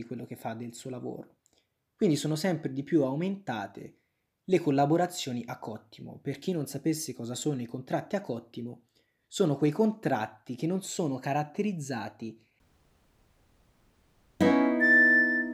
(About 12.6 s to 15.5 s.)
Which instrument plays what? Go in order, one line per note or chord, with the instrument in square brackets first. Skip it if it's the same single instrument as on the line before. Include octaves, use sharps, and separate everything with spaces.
[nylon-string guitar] B3 D#4 E4 [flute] C#4
[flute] A6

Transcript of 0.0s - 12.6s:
quello che fa del suo lavoro. Quindi sono sempre di più aumentate le collaborazioni a cottimo. Per chi non sapesse cosa sono i contratti a cottimo, sono quei contratti che non sono caratterizzati